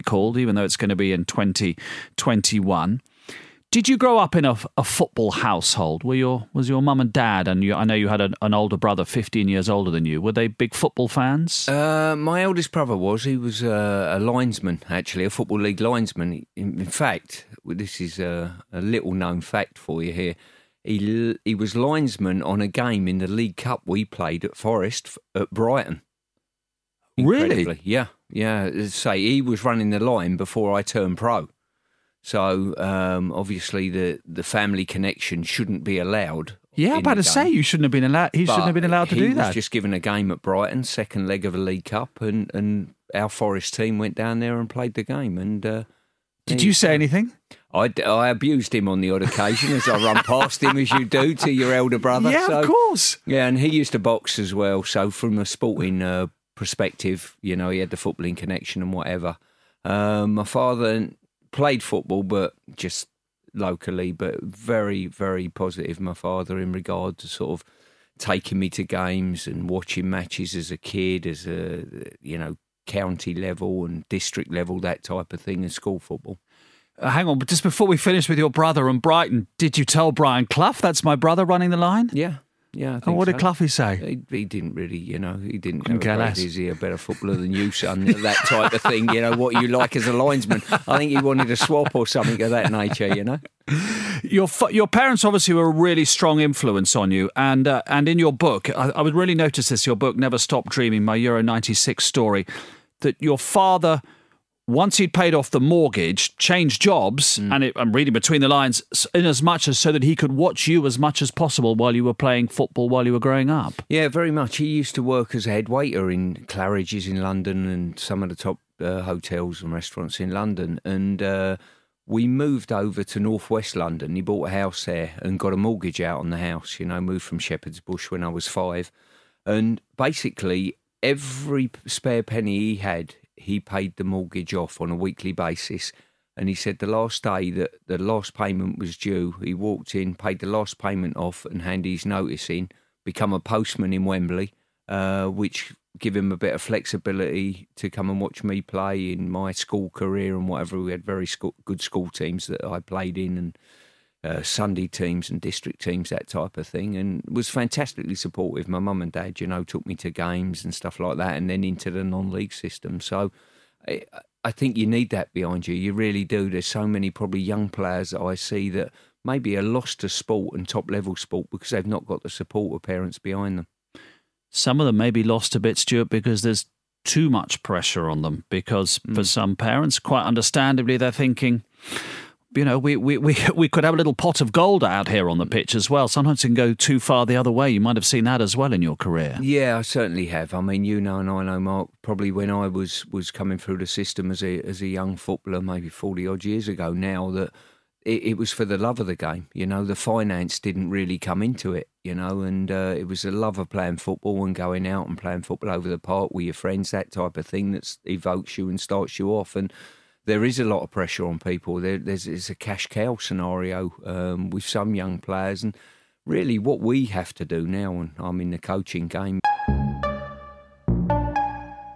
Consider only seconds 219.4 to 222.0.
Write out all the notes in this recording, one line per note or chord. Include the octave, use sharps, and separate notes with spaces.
G#5
C#2
D5
A#1
D4
G#5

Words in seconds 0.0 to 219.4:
called, even though it's going to be in 2021. Did you grow up in a, a football household? Were your was your mum and dad, and you, I know you had an, an older brother, 15 years older than you. Were they big football fans? Uh, my eldest brother was. He was uh, a linesman, actually, a football league linesman. In, in fact, this is a, a little known fact for you here. He he was linesman on a game in the League Cup we played at Forest at Brighton. Really? Yeah, yeah. Say he was running the line before I turned pro. So um, obviously the the family connection shouldn't be allowed. yeah, I'm about to say you shouldn't have been allowed. He shouldn't have been allowed to he do was that. just given a game at Brighton, second leg of a League Cup, and, and our Forest team went down there and played the game. And uh, Did you say anything? I, I abused him on the odd occasion as I run past him, as you do to your elder brother. yeah, So- of course. Yeah, and he used to box as well. So from a sporting uh, perspective, you know, he had the footballing connection and whatever. Um, my father played football, but just locally, but very, very positive. My father in regard to sort of taking me to games and watching matches as a kid, as a you know county level and district level, that type of thing, and school football. Uh, hang on, but just before we finish with your brother and Brighton, did you tell Brian Clough that's my brother running the line? Yeah, Yeah. I And what did so. Cloughie say? He, he didn't really, you know, he didn't Couldn't care a less. great, is he a better footballer than you, son? that type of thing, you know, what you like as a linesman. I think he wanted a swap or something of that nature, you know. Your your parents obviously were a really strong influence on you, and uh, and in your book, I, I would really notice this. Your book, Never Stop Dreaming, my Euro '96 story, that your father, once he'd paid off the mortgage, changed jobs, and it, I'm reading between the lines, in as much as so that he could watch you as much as possible while you were playing football while you were growing up. Yeah, very much. He used to work as a head waiter in Claridge's in London and some of the top uh, hotels and restaurants in London. And uh, we moved over to northwest London. He bought a house there and got a mortgage out on the house. You know, moved from Shepherd's Bush when I was five. And basically, every spare penny he had, he paid the mortgage off on a weekly basis. And he said the last day that the last payment was due, he walked in, paid the last payment off, and handed his notice in, become a postman in Wembley, uh, which give him a bit of flexibility to come and watch me play in my school career and whatever. We had very school, good school teams that I played in and uh, Sunday teams and district teams, that type of thing, and was fantastically supportive. My mum and dad, you know, took me to games and stuff like that, and then into the non-league system. So, I, I think you need that behind you. You really do. There's so many probably young players that I see that maybe are lost to sport and top level sport because they've not got the support of parents behind them. Some of them may be lost a bit, Stuart, because there's too much pressure on them. Because for some parents, quite understandably, they're thinking, you know, we, we, we, we could have a little pot of gold out here on the pitch as well. Sometimes it can go too far the other way. You might have seen that as well in your career. Yeah, I certainly have. I mean, you know, and I know, Mark. Probably when I was was coming through the system as a as a young footballer, maybe forty odd years ago now, that it, it was for the love of the game. You know, the finance didn't really come into it. You know, and uh, it was the love of playing football and going out and playing football over the park with your friends, that type of thing that evokes you and starts you off. And there is a lot of pressure on people. There, there's, there's a cash cow scenario um, with some young players, and really what we have to do now, and I'm in the coaching game,